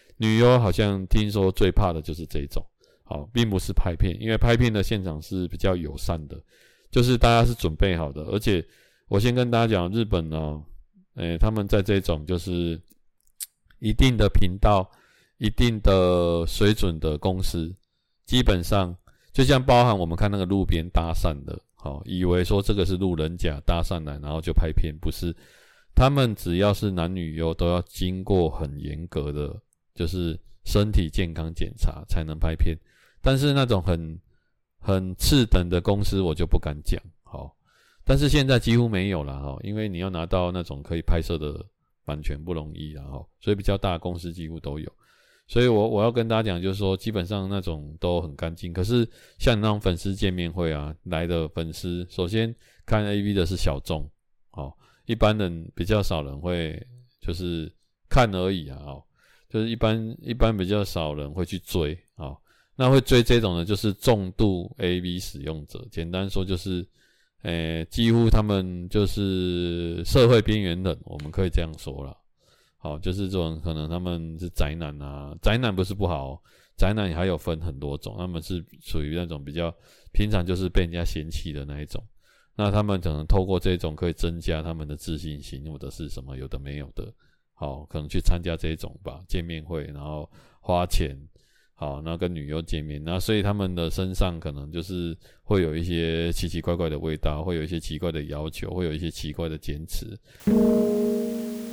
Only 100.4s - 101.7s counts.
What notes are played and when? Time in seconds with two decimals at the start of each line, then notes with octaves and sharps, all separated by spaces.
100.47 G#3 A#3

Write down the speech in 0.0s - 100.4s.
女优好像听说最怕的就是这种，好，并不是拍片，因为拍片的现场是比较友善的，就是大家是准备好的。而且我先跟大家讲，日本呢，诶，他们在这种就是一定的频道、一定的水准的公司，基本上。就像包含我们看那个路边搭讪的，好，以为说这个是路人甲搭讪来，然后就拍片，不是。他们只要是男女优，都要经过很严格的，就是身体健康检查才能拍片。但是那种很很次等的公司，我就不敢讲，好。但是现在几乎没有了哈，因为你要拿到那种可以拍摄的版权不容易，然后所以比较大的公司几乎都有。所以我，我要跟大家讲，就是说，基本上那种都很干净。可是，像那种粉丝见面会啊，来的粉丝，首先 看 AV 的是小众，哦，一般人比较少人会就是看而已啊，哦，就是一般一般比较少人会去追，哦，那会追这种的，就是重度 AV 使用者。简单说，就是，诶，几乎他们就是社会边缘人，我们可以这样说啦。好，就是这种可能他们是宅男啊，宅男不是不好，宅男也还有分很多种，他们是属于那种比较平常就是被人家嫌弃的那一种，那他们可能透过这种可以增加他们的自信心或者是什么有的没有的，好，可能去参加这种吧见面会，然后花钱，好，那跟女优见面，那所以他们的身上可能就是会有一些奇奇怪怪的味道，会有一些奇怪的要求，会有一些奇怪的坚持，